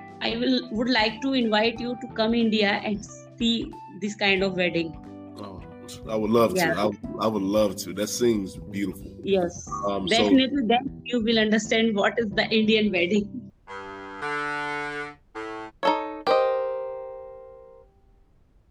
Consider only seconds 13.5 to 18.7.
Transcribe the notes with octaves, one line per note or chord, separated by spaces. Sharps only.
G2
D3
A2
D#4 A4 C#5
G4 A#4 C5 D#5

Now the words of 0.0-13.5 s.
i will would like to invite you to come india and see this kind of wedding. Oh, i would love yeah. to I, I, would love to. That seems beautiful. Yes. Um, definitely so, then you will understand what is the indian wedding.